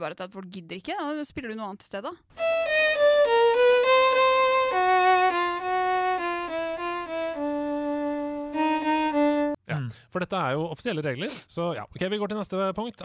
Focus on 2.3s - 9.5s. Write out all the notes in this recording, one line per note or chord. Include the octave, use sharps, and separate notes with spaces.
E5
D#5
D5
A#4
B4
C5
C5
F#4
F4
F#4
F4
E4
F4
E4
D4
D#4
D#4
D4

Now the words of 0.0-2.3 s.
bare til at folk gidder ikke. Da spiller du noe annet sted, da.